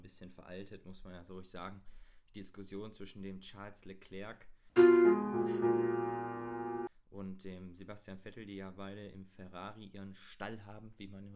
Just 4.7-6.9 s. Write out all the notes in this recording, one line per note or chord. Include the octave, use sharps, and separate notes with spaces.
B2 F4
G#3
A#2
A#2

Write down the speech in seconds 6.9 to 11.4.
und dem Sebastian Vettel, die ja beide im Ferrari ihren Stall haben, wie man im